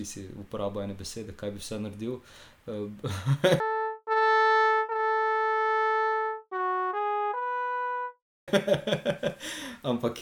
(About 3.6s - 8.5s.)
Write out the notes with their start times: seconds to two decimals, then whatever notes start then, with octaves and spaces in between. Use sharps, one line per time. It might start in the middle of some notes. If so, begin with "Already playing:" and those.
Already playing: A4
4.08 A4
4.90 A4
6.53 F#4
6.93 G#4
7.34 B4